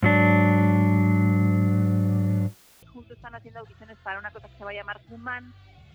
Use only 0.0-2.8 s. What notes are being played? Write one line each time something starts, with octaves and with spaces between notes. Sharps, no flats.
G#2 F#3 D4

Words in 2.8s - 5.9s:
Justo están haciendo audiciones para una cosa que se va a llamar Cumán.